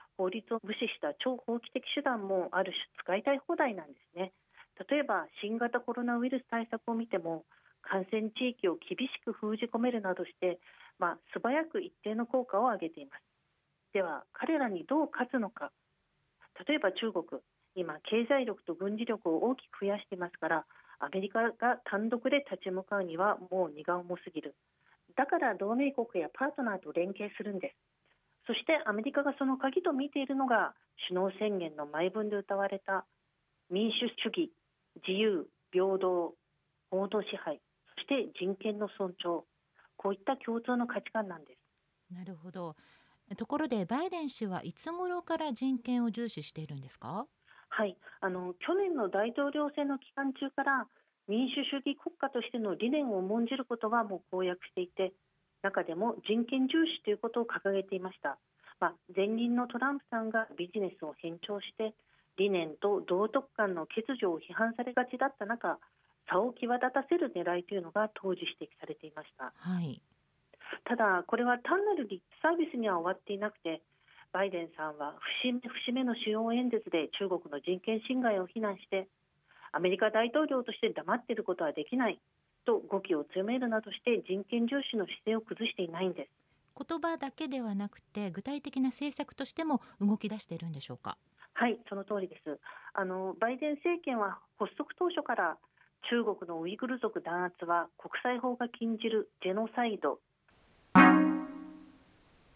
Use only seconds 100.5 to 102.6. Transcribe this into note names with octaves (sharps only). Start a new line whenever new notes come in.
F#3 C4 C#4 D#4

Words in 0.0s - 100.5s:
法律を無視した超法規的手段もある種使いたい放題なんですね。例えば新型コロナウイルス対策を見ても感染地域を厳しく封じ込めるなどして、まあ、素早く一定の効果を上げています。では彼らにどう勝つのか。例えば中国。今経済力と軍事力を大きく増やしていますからアメリカが単独で立ち向かうにはもう荷が重すぎる。だから同盟国やパートナーと連携するんです。そしてアメリカがその鍵と見ているのが首脳宣言の前文で歌われた民主主義自由平等法の支配そして人権の尊重。こういった共通の価値観なんです。なるほど。ところでバイデン氏はいつ頃から人権を重視しているんですか？はい。あの去年の大統領選の期間中から民主主義国家としての理念を重んじることはもう公約していて中でも人権重視ということを掲げていました、まあ、前任のトランプさんがビジネスを偏重して理念と道徳観の欠如を批判されがちだった中差を際立たせる狙いというのが当時指摘されていました、はい、ただこれは単なるリップサービスには終わっていなくてバイデンさんは節目節目の主要演説で中国の人権侵害を非難してアメリカ大統領として黙っていることはできないと語気を強めるなどして人権重視の姿勢を崩していないんです。言葉だけではなくて具体的な政策としても動き出しているんでしょうか？はいその通りです。あのバイデン政権は発足当初から中国のウイグル族弾圧は国際法が禁じるジェノサイド